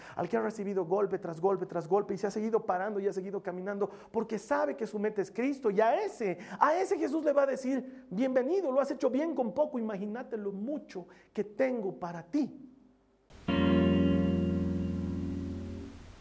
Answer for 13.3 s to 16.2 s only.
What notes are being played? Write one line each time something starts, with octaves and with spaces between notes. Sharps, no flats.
F2 G3 A#3 C#4 F4